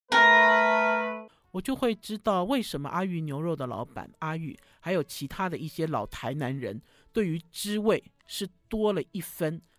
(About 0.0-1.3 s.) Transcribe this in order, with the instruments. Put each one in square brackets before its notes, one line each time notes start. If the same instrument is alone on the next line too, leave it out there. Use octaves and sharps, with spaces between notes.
[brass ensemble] A3 B4 [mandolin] A#4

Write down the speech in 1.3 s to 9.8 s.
我就会知道为什么阿玉牛肉的老板阿玉，还有其他的一些老台南人，对于知味是多了一分，